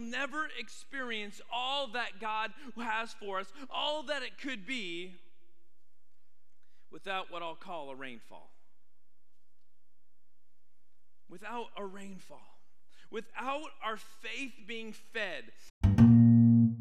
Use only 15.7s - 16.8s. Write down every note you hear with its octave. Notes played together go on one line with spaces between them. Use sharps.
G2
A#2